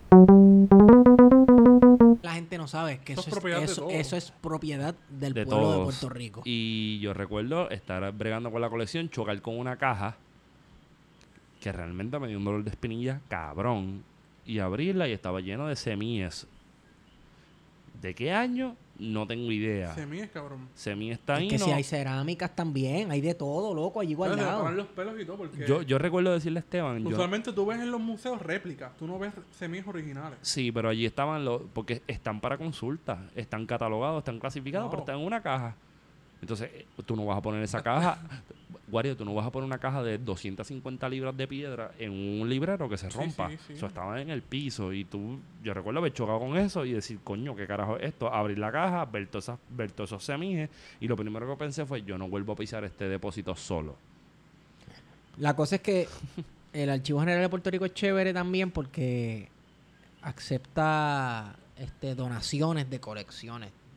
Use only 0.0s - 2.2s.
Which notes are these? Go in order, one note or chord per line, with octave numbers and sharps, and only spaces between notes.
F#3
G3
G3
G#3
A#3
B3
B3
B3
C4
B3
A#3
B3
B3
A#3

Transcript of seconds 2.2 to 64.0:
la gente no sabe, es que Eso eso, es propiedad de eso, todos. eso es propiedad del de pueblo de. Puerto Rico. Y yo recuerdo estar bregando con la colección, chocar con una caja que realmente me dio un dolor de espinilla cabrón. Y abrirla y estaba lleno de semillas. ¿De qué año? No tengo idea. Semillas, cabrón. Semillas está Es ahí. que no- si hay cerámicas también, hay de todo, loco, allí guardado. los pelos y todo, porque yo, yo recuerdo decirle a Esteban. yo- usualmente tú ves en los museos réplicas, tú no ves semillas originales. Sí, pero allí estaban los. Porque están para consulta. Están catalogados, están clasificados, No. pero están en una caja. Entonces, eh, tú no vas a poner esa caja. Guario, tú no vas a poner una caja de 250 libras de piedra en un librero que se rompa. sí, sí. Eso estaba en el piso. Y tú. Yo recuerdo haber chocado con eso y decir, coño, ¿qué carajo es esto? Abrir la caja, ver, todas esas, ver todos esos semijes. Y lo primero que pensé fue, yo no vuelvo a pisar este depósito solo. La cosa es que el Archivo General de Puerto Rico es chévere también porque acepta este, donaciones de colecciones.